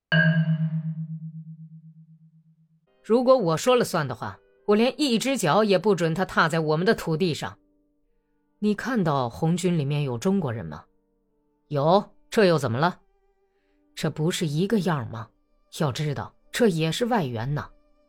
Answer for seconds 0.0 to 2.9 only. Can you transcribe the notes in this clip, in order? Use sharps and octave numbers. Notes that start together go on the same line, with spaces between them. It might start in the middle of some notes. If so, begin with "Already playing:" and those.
D#3 E3